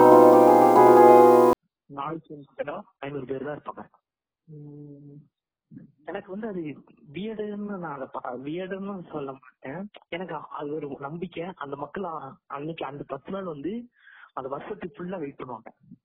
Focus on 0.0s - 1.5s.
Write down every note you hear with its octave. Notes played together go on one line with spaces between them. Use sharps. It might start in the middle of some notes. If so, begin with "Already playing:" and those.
Already playing: B2 G3 C4 D#4
F4
G4
G#4
G4
B2 B3 G#4
F4
G#4
D#5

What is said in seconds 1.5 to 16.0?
நாலு ஐநூறு பேர் தான் இருப்பாங்க. எனக்கு வந்து அது வியடுன்னு நான் அதை வியடுன்னு சொல்ல மாட்டேன். எனக்கு அது ஒரு நம்பிக்கை. அந்த மக்கள் அன்னைக்கு அந்த பத்து நாள் வந்து அந்த வருஷத்துக்கு ஃபுல்லா வெயிட் பண்ணுவாங்க.